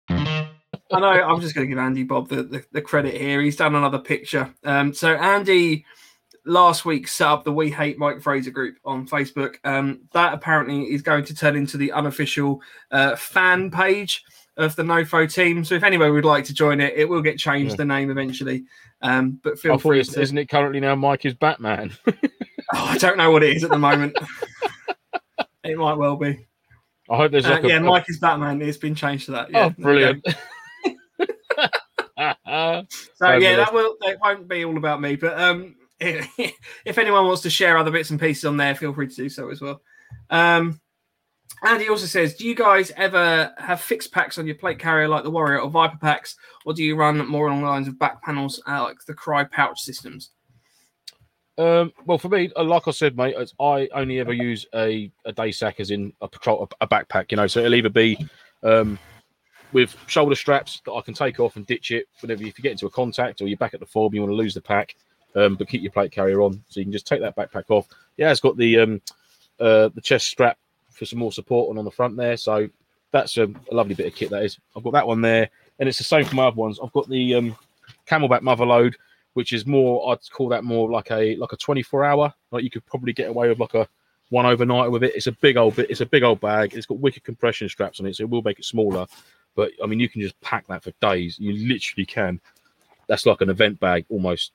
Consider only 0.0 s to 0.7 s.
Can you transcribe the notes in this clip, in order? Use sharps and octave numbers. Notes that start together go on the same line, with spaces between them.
F2
D3
D#3